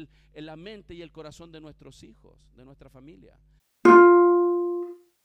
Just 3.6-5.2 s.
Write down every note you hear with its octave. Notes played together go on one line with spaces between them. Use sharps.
F4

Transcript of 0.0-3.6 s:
la mente y el corazón de nuestros hijos, de nuestra familia,